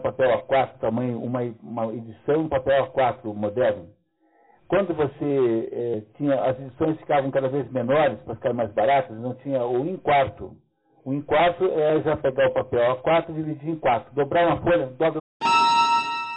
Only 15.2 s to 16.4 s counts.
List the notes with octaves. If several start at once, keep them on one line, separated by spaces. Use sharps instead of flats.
A#5 E6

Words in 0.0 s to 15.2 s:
papel A4, tamanho, uma, uma edição papel A4 moderno. Quando você eh, tinha, as edições ficavam cada vez menores para ficar mais baratas, não tinha o em quarto, o em quarto é já pegar o papel A4 e dividir em quatro. Dobrar uma folha, dobra